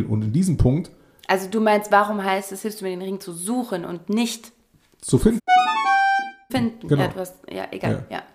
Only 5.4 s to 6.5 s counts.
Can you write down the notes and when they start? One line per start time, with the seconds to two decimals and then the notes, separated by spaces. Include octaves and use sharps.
5.48 F#5
5.58 D#6
5.67 A5
5.76 C#6
5.85 G5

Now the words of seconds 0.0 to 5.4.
Und in diesem Punkt also du meinst, warum heißt es, hilfst du mir den Ring zu suchen und nicht zu finden.